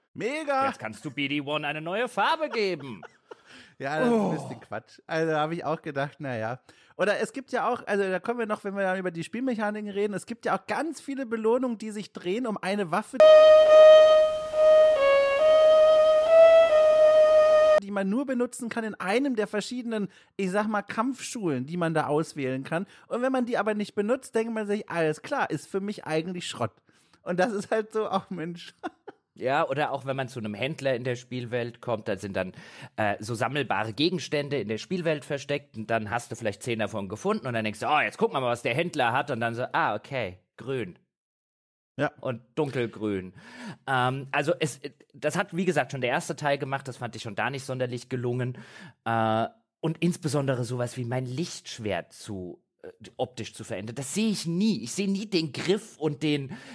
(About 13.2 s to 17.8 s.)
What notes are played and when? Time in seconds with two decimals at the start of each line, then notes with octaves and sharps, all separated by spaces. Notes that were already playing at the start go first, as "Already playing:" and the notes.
Already playing: D#5
13.69 D#5
14.55 D#5
14.99 C#5
15.42 D#5
16.29 E5
16.73 D#5